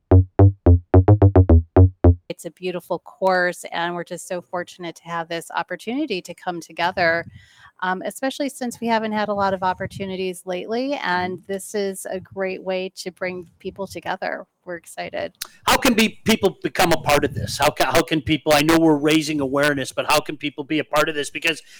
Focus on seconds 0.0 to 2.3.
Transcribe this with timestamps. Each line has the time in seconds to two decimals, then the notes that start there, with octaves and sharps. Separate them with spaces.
0.11 F#2
0.39 G2
0.66 F2
0.94 F#2
1.08 G#2
1.22 G2
1.36 F#2
1.49 E2
1.76 F#2
2.04 F2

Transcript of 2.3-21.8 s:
It's a beautiful course, and we're just so fortunate to have this opportunity to come together, um, especially since we haven't had a lot of opportunities lately. And this is a great way to bring people together. We're excited. how can be people become a part of this? How can, how can people? I know we're raising awareness, but how can people be a part of this? Because